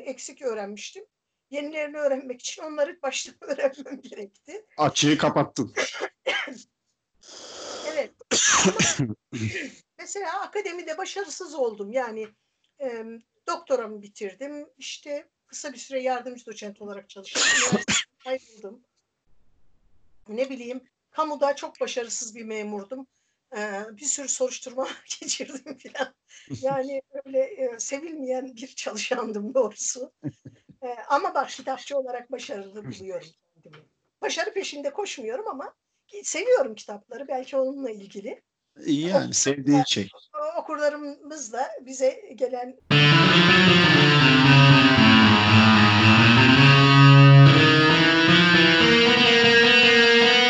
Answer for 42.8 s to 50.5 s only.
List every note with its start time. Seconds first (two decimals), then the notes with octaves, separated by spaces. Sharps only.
42.92 D3
43.11 E3
43.23 F#3
43.30 F3
43.49 F#3
43.68 F3
43.84 D#3
43.94 D3
44.20 C3
44.45 C#3
44.71 C3
44.97 A2
45.22 G#2
45.47 A2
45.73 G#2
45.99 A2
46.18 A#2
46.37 C3
46.49 C3
46.56 C#3
47.46 E3
47.53 D#3
47.90 E3
48.28 F3
48.55 E3
48.80 A#3
49.06 B3
49.17 B3
49.25 A#3
49.44 A#3
49.63 B3
49.83 A#3
50.21 B3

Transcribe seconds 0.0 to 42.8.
eksik öğrenmiştim. Yenilerini öğrenmek için onları baştan öğrenmem gerekti. Açığı kapattın. evet. mesela akademide başarısız oldum. Yani e, doktoramı bitirdim. İşte kısa bir süre yardımcı doçent olarak çalıştım. Ayrıldım. Ne bileyim kamuda çok başarısız bir memurdum. Ee, bir sürü soruşturma geçirdim filan. Yani öyle e, sevilmeyen bir çalışandım doğrusu. Ee, ama bak kitapçı olarak başarılı buluyorum kendimi. Başarı peşinde koşmuyorum ama seviyorum kitapları. Belki onunla ilgili. Yani sevdiğin şey. Okurlarımız da bize gelen